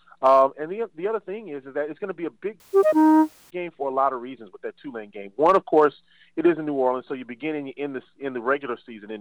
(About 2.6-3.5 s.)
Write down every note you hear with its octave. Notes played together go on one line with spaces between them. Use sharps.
G4
D#5
D#4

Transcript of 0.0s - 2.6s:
Um, and the the other thing is is that it's going to be a big